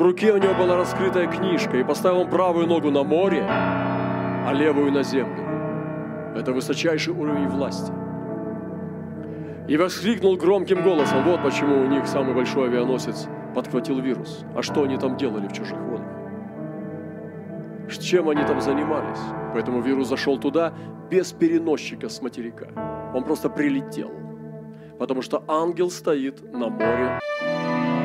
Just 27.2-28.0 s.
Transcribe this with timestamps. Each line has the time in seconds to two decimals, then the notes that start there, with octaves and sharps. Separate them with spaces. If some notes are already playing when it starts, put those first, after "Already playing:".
Already playing: D5
27.40 C#3 E3 B3 D4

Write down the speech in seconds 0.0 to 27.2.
руке у него была раскрытая книжка, и поставил он правую ногу на море, а левую на землю. Это высочайший уровень власти. И воскликнул громким голосом, вот почему у них самый большой авианосец подхватил вирус. А что они там делали в чужих водах? Чем они там занимались? Поэтому вирус зашел туда без переносчика с материка. Он просто прилетел. Потому что ангел стоит на море